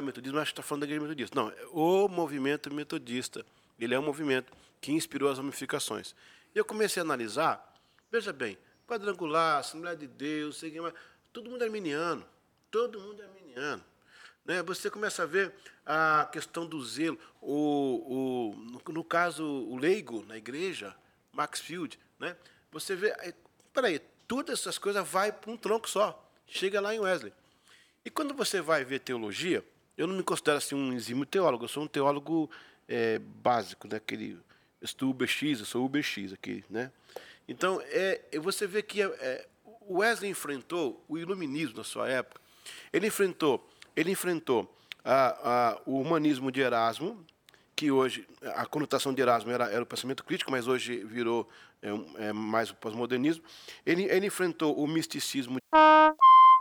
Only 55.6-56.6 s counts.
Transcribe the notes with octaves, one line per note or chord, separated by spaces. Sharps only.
D#4
C6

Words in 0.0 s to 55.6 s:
em metodismo, acho que está falando da igreja metodista. Não, o movimento metodista. Ele é um movimento que inspirou as ramificações. E eu comecei a analisar, veja bem, quadrangular, Assembleia de Deus, sei mais, todo mundo é arminiano. Todo mundo é arminiano. Né? Você começa a ver a questão do zelo. O, o, no, no caso, o leigo na igreja, Maxfield, né? você vê. é, Peraí, todas essas coisas vai para um tronco só. Chega lá em Wesley. E quando você vai ver teologia, eu não me considero assim um exímio teólogo, eu sou um teólogo é, básico, né? Aquele, eu estou UBX, eu sou UBX aqui, né? Então, é, você vê que é, Wesley enfrentou o iluminismo na sua época. Ele enfrentou, ele enfrentou a- a- o humanismo de Erasmo, que hoje, a conotação de Erasmo era, era o pensamento crítico, mas hoje virou é, é, mais o pós-modernismo. Ele, ele enfrentou o misticismo